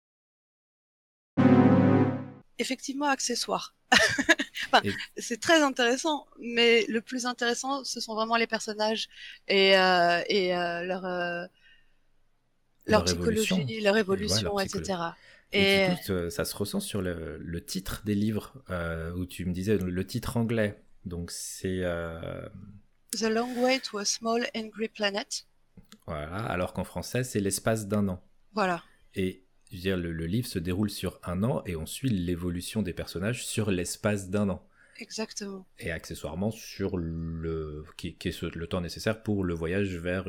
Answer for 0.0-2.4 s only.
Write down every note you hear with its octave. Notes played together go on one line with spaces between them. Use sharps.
G#2 C#3 F#3 B3 C4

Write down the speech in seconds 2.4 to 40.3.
effectivement accessoire. enfin, Et- c'est très intéressant, mais le plus intéressant, ce sont vraiment les personnages et, euh, et euh, leur euh, leur, Leur évolution. psychologie, leur évolution, leur etc. Et, Et, du coup, ça- se ressent sur le, le titre des livres, euh, où tu me disais le titre anglais. Donc c'est... The Long Way to a Small Angry Planet. voilà, alors qu'en français, c'est l'espace d'un an. Voilà. Et je veux dire, le, le livre se déroule sur un an et on suit l'évolution des personnages sur l'espace d'un an. Exactement. Et accessoirement sur le qui, qui est ce- le temps nécessaire pour le voyage vers